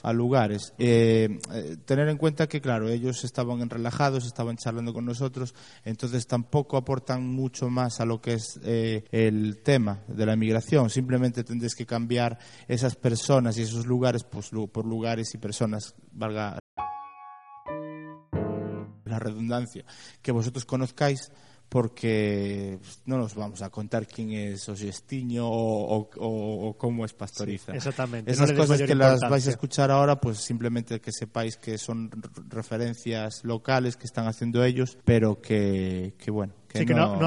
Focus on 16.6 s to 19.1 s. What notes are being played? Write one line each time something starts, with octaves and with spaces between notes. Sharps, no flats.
F#5 G#5 C#6
D#3 D5 B5
G#2 D#3 F3 G#3 A3 D#4